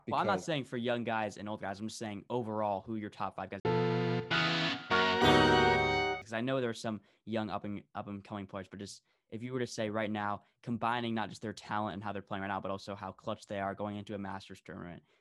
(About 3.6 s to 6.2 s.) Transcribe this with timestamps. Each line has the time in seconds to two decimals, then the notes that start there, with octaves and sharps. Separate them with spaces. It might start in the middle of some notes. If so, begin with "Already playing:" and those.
3.65 B2 F3 A4
4.31 C#3 E3 B3 D#6 F6 F#6
4.91 F#2 A#3 F#4 A#4 C#6 F6 F#6
5.22 D2 G#2 F#3 B3 D#4 G4 F#5